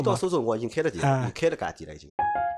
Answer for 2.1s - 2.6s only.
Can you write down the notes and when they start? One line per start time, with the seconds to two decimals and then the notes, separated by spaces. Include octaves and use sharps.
2.19 G#5
2.35 F5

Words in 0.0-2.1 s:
伊到苏州辰光已经开了店，伊开了家店了已经。